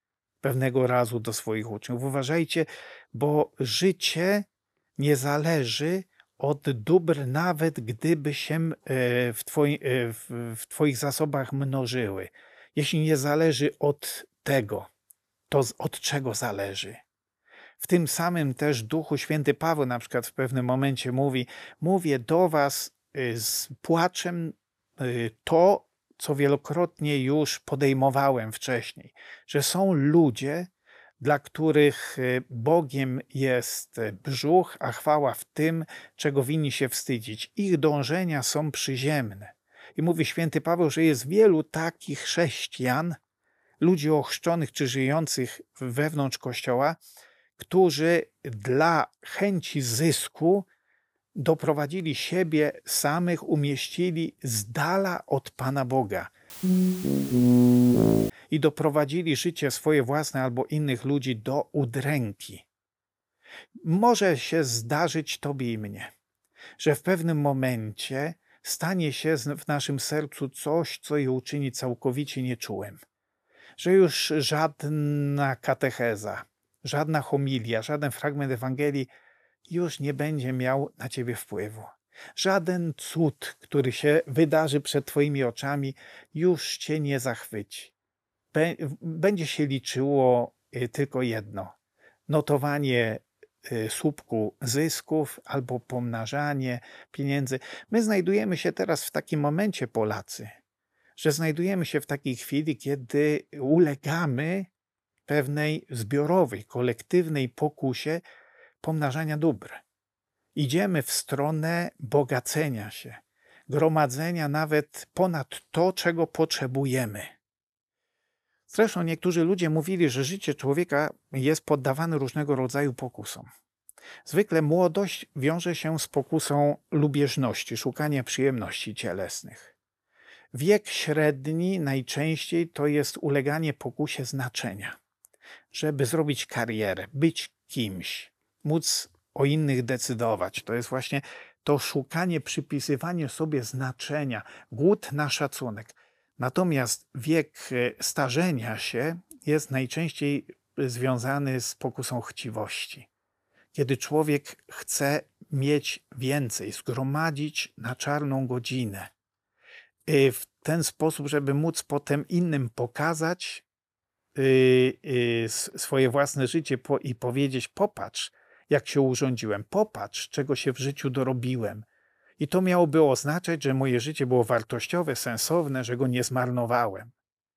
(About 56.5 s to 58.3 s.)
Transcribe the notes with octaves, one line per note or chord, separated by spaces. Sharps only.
F#3
C#2
B2
A1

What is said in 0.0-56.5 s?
pewnego razu do swoich uczniów. Uważajcie, bo życie nie zależy od dóbr, nawet gdyby się e, w, twoi, e, w Twoich zasobach mnożyły. Jeśli nie zależy od tego, to od czego zależy? W tym samym też duchu święty Paweł na przykład w pewnym momencie mówi: Mówię do Was e, z płaczem to, co wielokrotnie już podejmowałem wcześniej, że są ludzie, dla których e, Bogiem jest brzuch, a chwała w tym, czego winni się wstydzić. Ich dążenia są przyziemne. I mówi święty Paweł, że jest wielu takich chrześcijan, ludzi ochrzczonych czy żyjących wewnątrz Kościoła, którzy dla chęci zysku doprowadzili siebie samych, umieścili z dala od Pana Boga